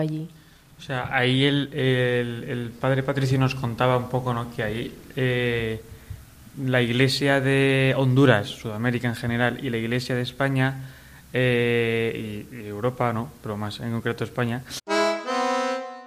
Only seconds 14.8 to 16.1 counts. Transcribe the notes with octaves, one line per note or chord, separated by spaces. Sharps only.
G#3 E4
B3 C4